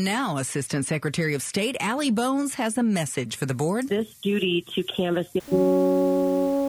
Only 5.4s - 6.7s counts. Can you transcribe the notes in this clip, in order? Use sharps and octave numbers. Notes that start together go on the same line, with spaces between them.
F#3 C#4